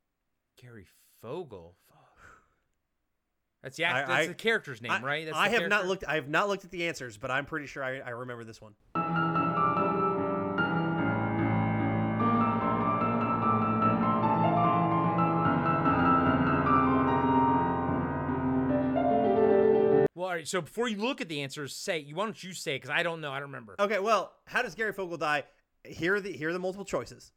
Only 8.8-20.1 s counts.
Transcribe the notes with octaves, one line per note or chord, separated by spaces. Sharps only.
E3 E6
F6
G2 E6
D6
G3 E6
G2
E3 F6
A1
A1
A1
A#3 D6
D6
E6
A#1 C6
D6
A#3 E6
E6
A2 D6
E6
A#1 E6
C6
E3 A5
F5
D6
E3 C6
C6
E3
E6
G1 F6
E6
F2 E6
F6
E6
G1 F6
E6
C3 D6
C6
C3 A#5
F2
G1
C3
D4
F5
A3
G4
A4
D4 G4
A4
G4
D3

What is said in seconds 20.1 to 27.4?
Well, all right. So before you look at the answers, say you. Why don't you say? Because I don't know. I don't remember. Okay, well, how does Gary Fogel die? Here are the here are the multiple choices.